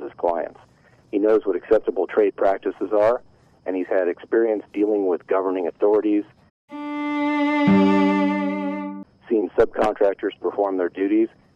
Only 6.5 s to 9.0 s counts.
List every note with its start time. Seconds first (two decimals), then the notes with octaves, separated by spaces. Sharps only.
6.73 D4
7.67 G3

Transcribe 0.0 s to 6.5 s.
his clients. He knows what acceptable trade practices are, and he's had experience dealing with governing authorities,